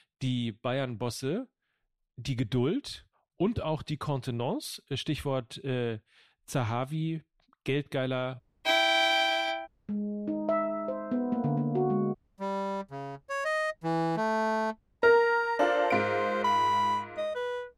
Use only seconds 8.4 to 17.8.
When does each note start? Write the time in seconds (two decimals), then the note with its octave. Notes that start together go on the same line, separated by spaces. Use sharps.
8.65 E4 G5
9.89 G#3
10.28 D#4
10.49 E5
10.88 C5
11.11 B3
11.32 A#3
11.44 D3
11.57 A#3
11.75 F#4
11.90 G#3
12.40 G3
12.91 C#3
13.29 C#5
13.45 D#5
13.84 E3
14.17 A3
15.03 A#4 A#5
15.59 D4 F4 A4 C5
15.90 G#2 F4 D7
16.44 B5
17.18 D#5
17.35 B4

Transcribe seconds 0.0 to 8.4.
die Bayern-Bosse die Geduld und auch die Kontenance, Stichwort äh, Zahavi, geldgeiler